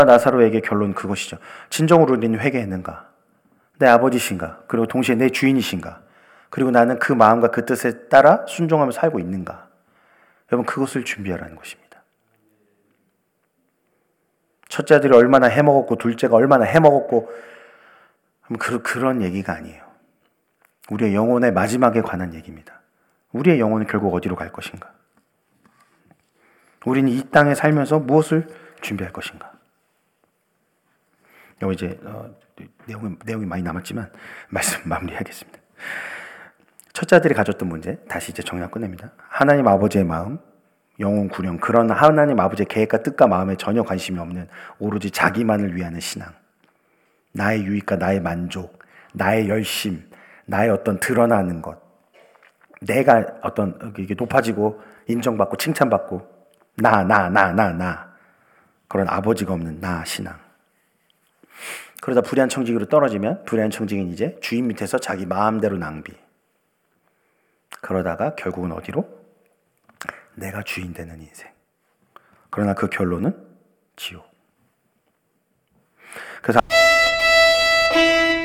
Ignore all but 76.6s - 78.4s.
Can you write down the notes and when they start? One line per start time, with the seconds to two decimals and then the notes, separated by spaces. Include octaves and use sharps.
76.71 E5
77.21 E5
77.92 E4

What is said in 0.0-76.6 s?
나사로에게 결론 그것이죠. 진정으로 우리는 회개했는가? 내 아버지신가? 그리고 동시에 내 주인이신가? 그리고 나는 그 마음과 그 뜻에 따라 순종하며 살고 있는가? 여러분 그것을 준비하라는 것입니다. 첫째 아들이 얼마나 해먹었고 둘째가 얼마나 해먹었고 그, 그런 얘기가 아니에요. 우리의 영혼의 마지막에 관한 얘기입니다. 우리의 영혼은 결국 어디로 갈 것인가? 우리는 이 땅에 살면서 무엇을 준비할 것인가? 요 이제 어, 내용이, 내용이 많이 남았지만 말씀 마무리하겠습니다. 첫째 아들이 가졌던 문제 다시 이제 정리하고 끝냅니다. 하나님 아버지의 마음, 영혼 구령 그런 하나님 아버지의 계획과 뜻과 마음에 전혀 관심이 없는 오로지 자기만을 위하는 신앙. 나의 유익과 나의 만족, 나의 열심, 나의 어떤 드러나는 것. 내가 어떤 이게 높아지고 인정받고 칭찬받고 나나나나나 그런 아버지가 없는 나 신앙. 그러다 불의한 청지기로 떨어지면 불의한 청지기는 이제 주인 밑에서 자기 마음대로 낭비. 그러다가 결국은 어디로? 내가 주인 되는 인생. 그러나 그 결론은 지옥. 그래서